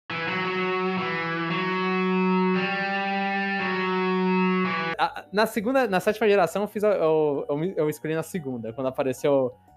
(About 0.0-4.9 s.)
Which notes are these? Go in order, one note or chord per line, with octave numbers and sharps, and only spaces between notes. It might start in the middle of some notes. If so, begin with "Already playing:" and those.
E3
F#3
F#3
E3
F#3
G3
F#3
E3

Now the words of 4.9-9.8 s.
A, na segunda, na sétima geração, eu fiz. Eu, eu, eu, escolhi na segunda, quando apareceu